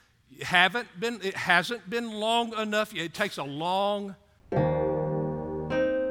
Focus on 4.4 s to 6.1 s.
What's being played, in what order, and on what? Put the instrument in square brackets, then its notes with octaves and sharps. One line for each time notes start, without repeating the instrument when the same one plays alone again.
[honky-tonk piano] D#2 G3 [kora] F3 A#3
[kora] C4 D#4